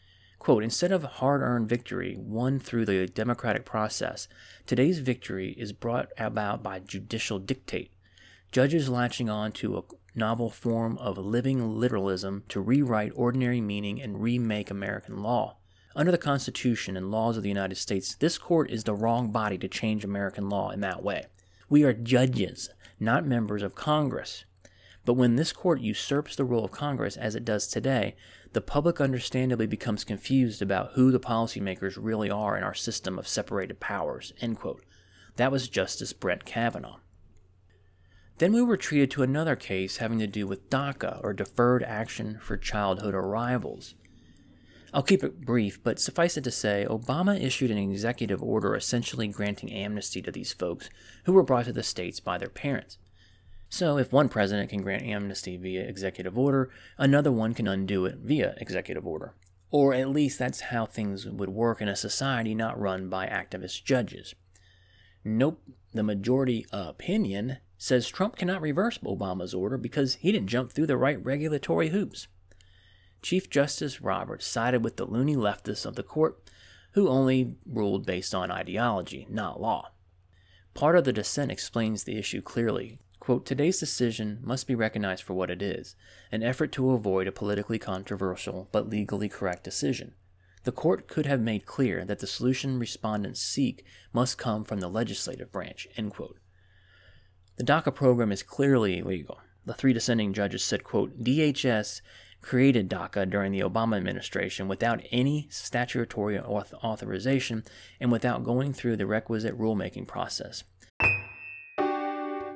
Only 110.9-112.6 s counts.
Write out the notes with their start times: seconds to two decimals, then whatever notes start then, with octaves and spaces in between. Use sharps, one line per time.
111.00 D#7 E7
111.78 D4 F#4 G4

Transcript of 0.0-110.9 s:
Quote, instead of hard earned victory won through the democratic process, today's victory is brought about by judicial dictate. Judges latching on to a novel form of living literalism to rewrite ordinary meaning and remake American law. Under the Constitution and laws of the United States, this court is the wrong body to change American law in that way. We are judges, not members of Congress. But when this court usurps the role of Congress, as it does today, the public understandably becomes confused about who the policymakers really are in our system of separated powers. That was Justice Brett Kavanaugh. Then we were treated to another case having to do with DACA, or Deferred Action for Childhood Arrivals. I'll keep it brief, but suffice it to say, Obama issued an executive order essentially granting amnesty to these folks who were brought to the States by their parents. So, if one president can grant amnesty via executive order, another one can undo it via executive order. Or at least that's how things would work in a society not run by activist judges. Nope, the majority opinion says Trump cannot reverse Obama's order because he didn't jump through the right regulatory hoops. Chief Justice Roberts sided with the loony leftists of the court, who only ruled based on ideology, not law. Part of the dissent explains the issue clearly. Quote, Today's decision must be recognized for what it is an effort to avoid a politically controversial but legally correct decision. The court could have made clear that the solution respondents seek must come from the legislative branch. End quote. The DACA program is clearly illegal. The three dissenting judges said, quote, DHS created DACA during the Obama administration without any statutory authorization and without going through the requisite rulemaking process.